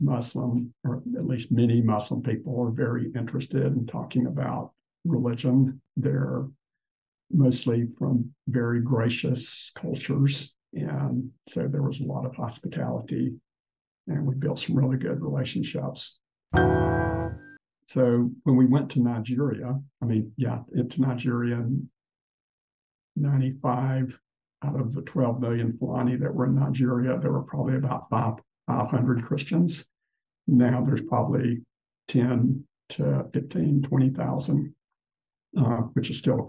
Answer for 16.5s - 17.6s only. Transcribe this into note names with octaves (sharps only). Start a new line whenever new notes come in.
G1 E2 A2 C3 E3 F#4 G6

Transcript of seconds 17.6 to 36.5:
So when we went to Nigeria, I mean, yeah, into Nigeria in 95 out of the 12 million Fulani that were in Nigeria, there were probably about five, 500 Christians. Now there's probably 10 to 15, 20,000 uh, which is still a